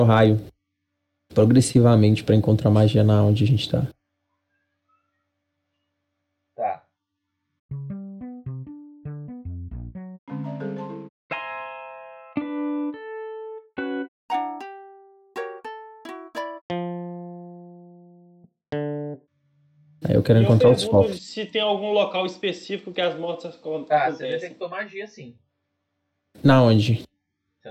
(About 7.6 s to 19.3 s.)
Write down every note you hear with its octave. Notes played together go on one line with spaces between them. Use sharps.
C#3
G3
B3
C3
D4
D3
B3
F2
A#1
F#3
D3 G#3 C4 C#4
C4 D5 E5 A#5
G3 C4 G#4 A4 C5
C5 A5 C6
E4 A4
C5 E5 G#5 A#5 C6
D4 B4
A4
C#4 F#4 B4
D4 E4 F#5 A#5
G4
F#4 G4 A#4 C#5
A4
E4 F#4
E4 C#5 D5 B5
F3
D3